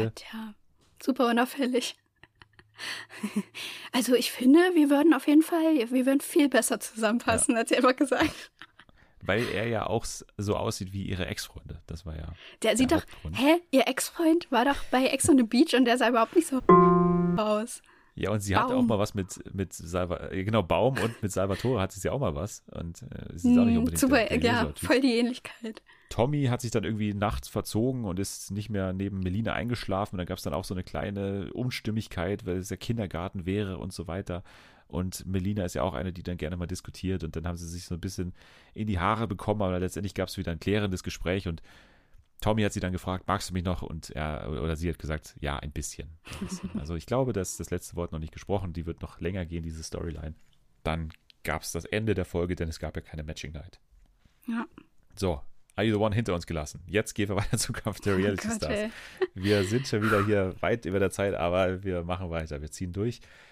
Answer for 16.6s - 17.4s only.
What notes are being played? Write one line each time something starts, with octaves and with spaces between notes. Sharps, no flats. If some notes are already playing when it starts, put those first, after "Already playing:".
F3 F#4